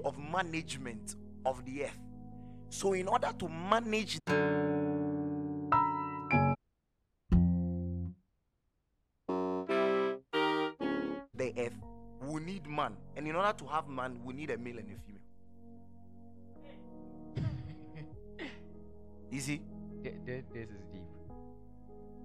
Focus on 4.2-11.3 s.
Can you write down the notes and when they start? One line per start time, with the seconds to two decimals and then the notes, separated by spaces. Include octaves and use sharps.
4.27 F#2 D3
5.72 A#5 B5 E6
6.31 F#1 G#5 D7
7.32 F2 F3
9.28 F#2
9.69 C3 G3 E4
10.34 D#3 G4 A#4
10.80 D1 C#4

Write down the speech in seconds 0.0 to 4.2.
of management of the earth. So, in order to manage